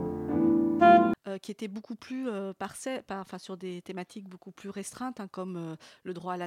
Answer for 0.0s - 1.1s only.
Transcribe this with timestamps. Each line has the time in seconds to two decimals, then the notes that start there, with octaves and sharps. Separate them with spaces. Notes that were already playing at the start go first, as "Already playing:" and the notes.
Already playing: F2 D3 F3 A3
0.28 A2 E3 B3 D4
0.80 B1 A2 G3 B3 F4